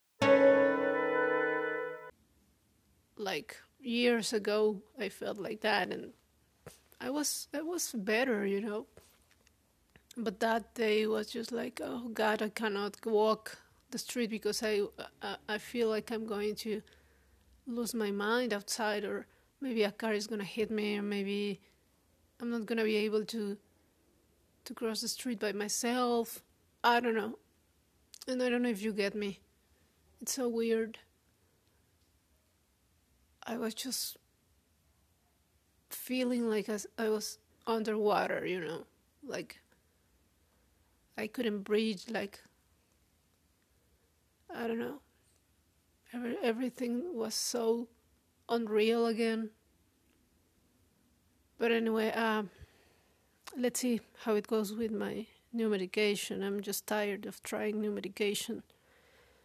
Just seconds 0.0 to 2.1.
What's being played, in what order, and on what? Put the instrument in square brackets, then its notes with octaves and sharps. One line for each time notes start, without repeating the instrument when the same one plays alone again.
[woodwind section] D#3 A4 B4 [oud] C#4